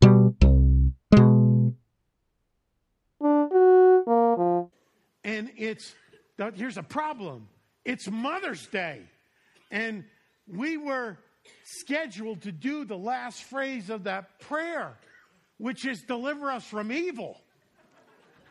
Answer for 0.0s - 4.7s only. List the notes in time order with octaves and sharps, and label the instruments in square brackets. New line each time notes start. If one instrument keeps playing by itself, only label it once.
[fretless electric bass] B2 G3
C2
B2 G#3
[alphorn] D4
F#4
A#3
F3